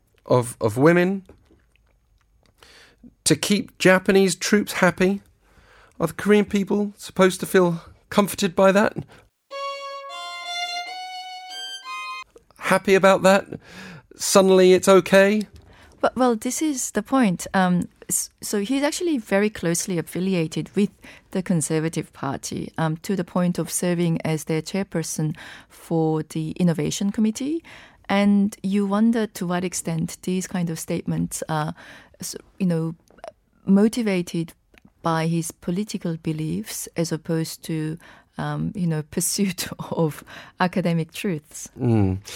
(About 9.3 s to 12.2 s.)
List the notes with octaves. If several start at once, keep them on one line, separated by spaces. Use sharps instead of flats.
C#5 C#6
F5 C6
F5 C7
F#5
G6
C6 D#6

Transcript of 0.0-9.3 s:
of of women to keep Japanese troops happy, are the Korean people supposed to feel comforted by that?